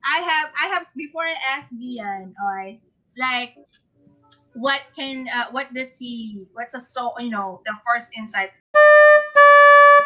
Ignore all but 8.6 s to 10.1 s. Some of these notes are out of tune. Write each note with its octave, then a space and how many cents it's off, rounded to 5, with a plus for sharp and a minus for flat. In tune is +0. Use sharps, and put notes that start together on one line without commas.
D5 +35
D5 -30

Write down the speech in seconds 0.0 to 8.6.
I have I have before I ask Gian, alright, like what can uh, what does he what's a so you know the first insight?